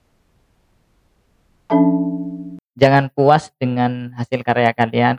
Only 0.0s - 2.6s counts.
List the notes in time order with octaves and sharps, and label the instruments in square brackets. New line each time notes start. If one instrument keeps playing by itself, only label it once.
[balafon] F3 C#4 D4 A4 E5 A5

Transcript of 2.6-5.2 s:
Jangan puas dengan hasil karya kalian.